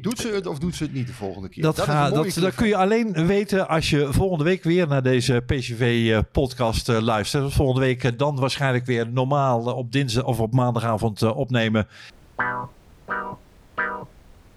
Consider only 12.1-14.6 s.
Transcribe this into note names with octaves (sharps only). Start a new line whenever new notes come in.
B2 G3 B3 D#4
G3 B3 D#4 F#4 A#4
G3 B3 D#4 F#4 A#4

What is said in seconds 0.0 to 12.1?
Doet ze het of doet ze het niet de volgende keer? Dat, ga, dat, dat kun je alleen weten als je volgende week weer naar deze PCV-podcast uh, luistert. Volgende week uh, dan waarschijnlijk weer normaal op dinsdag of op maandagavond opnemen.